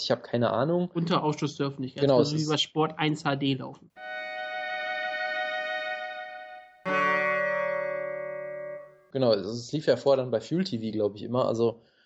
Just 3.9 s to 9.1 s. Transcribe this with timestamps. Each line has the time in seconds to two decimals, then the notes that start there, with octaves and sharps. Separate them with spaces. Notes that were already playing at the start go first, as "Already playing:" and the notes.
4.00 D#5 F#5
6.85 D3 F#3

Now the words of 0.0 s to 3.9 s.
Ich habe keine Ahnung. Unter Ausschluss dürfen nicht. Genau, Also es über Sport 1 HD laufen.